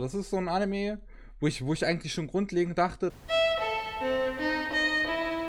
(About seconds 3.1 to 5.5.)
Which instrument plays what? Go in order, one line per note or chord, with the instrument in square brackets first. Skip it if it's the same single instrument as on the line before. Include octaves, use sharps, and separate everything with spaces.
[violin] E5
A4
C4
D#4
D#5
E4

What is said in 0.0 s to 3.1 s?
das ist so ein Anime, wo ich, wo ich eigentlich schon grundlegend dachte,